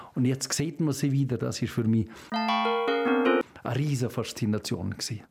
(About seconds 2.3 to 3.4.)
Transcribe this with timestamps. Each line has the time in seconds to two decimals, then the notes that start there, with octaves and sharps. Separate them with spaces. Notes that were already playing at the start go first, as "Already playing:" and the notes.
2.32 A3 F5 A5
2.48 F5 G5 B5 C#6
2.65 A#4
2.87 C#4 G#4 A#4 F5
3.05 B3 C4 D4 A#4
3.25 C#4 F4 A4 C5